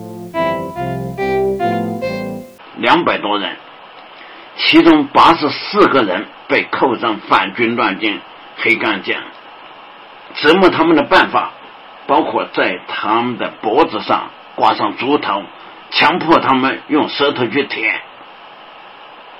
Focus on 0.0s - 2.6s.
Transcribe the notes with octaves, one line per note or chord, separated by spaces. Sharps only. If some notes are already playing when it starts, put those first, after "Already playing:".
Already playing: A2 F3
G1 F2 E3 G3 C4 E4
C2 C3 F3 F4
C2 C3 G3 G4
A2 F3 B3 F4
A1 A2 G3 B3 C5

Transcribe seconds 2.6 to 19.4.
两百多人。其中八十四个人被扣上反军乱军黑干将，折磨他们的办法包括在他们的脖子上挂上猪头，强迫他们用舌头去舔。